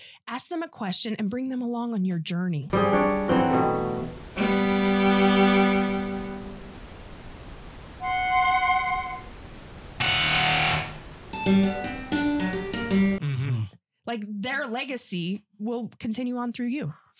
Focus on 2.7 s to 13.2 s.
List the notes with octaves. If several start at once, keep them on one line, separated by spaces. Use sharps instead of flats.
G3 C4 G#4
D4 C#5 D5
E3 F#3 C4 F#4
B2 A3
G3 B3
F#5 C6
D#2 F#5
A5
G3
B3
C4
D4
F#3
G4
A#3
G3